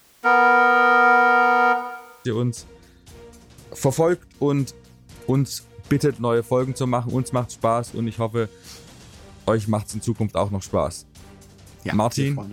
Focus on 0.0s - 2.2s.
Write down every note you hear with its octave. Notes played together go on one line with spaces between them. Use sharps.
B3 A#4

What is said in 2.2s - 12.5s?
ihr uns verfolgt und uns bittet, neue Folgen zu machen. Uns macht Spaß und ich hoffe, euch macht es in Zukunft auch noch Spaß. Ja, Martin, wir freuen